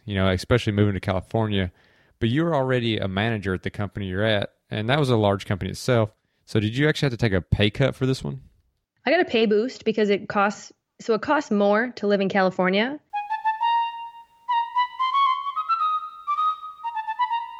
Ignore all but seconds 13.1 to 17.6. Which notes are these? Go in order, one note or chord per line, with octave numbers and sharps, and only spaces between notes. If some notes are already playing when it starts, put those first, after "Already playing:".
G#5
A5
A5
A#5
B5
A#5
B5
C6
C#6
C6
C#6
D#6
E6
D#6
D6
D#6
A#5
A5
A5
B5
A#5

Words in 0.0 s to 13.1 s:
you know, especially moving to California. But you were already a manager at the company you're at, and that was a large company itself. So did you actually have to take a pay cut for this one? I got a pay boost because it costs so it costs more to live in California,